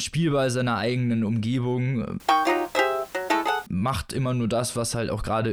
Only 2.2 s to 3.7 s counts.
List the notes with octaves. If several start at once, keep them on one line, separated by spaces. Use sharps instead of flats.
D#3 G5 C#6
F#3 D#4 F4 G4
G4 G#4 C5 E5
F#3
G#3 A3 E4 A4
G#4 A4 F#5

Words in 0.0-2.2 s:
spielbar seiner eigenen Umgebung,